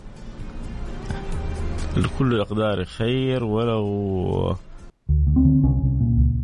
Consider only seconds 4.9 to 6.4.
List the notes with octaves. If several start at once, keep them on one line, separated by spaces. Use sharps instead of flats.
D2
D2
C4
D3
C2 C#4
C2
A#2
C#2